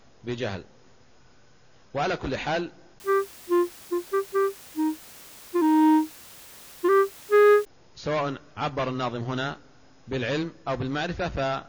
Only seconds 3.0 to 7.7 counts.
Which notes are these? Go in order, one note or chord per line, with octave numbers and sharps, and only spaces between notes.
G4
F4
F4
G4
G4
D#4
F4
D#4
F4
G4
G#4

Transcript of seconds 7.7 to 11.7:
سواء عبر الناظم هنا بالعلم أو بالمعرفة